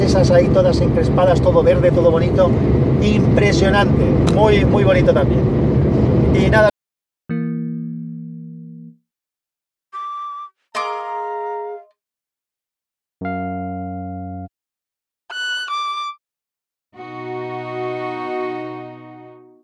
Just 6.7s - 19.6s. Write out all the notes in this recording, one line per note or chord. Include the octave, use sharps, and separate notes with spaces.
E3 A#3
D6
G#4 A#4 D#5 F5 A#5 C6 D6
F#2 F5
F#6
D6
B2 D#4 F#4